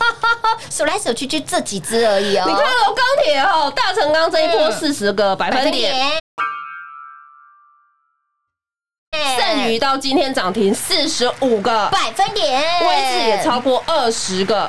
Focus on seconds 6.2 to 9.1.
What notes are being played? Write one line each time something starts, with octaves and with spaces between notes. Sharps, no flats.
D6 E6 F6 G6 C#7 D#7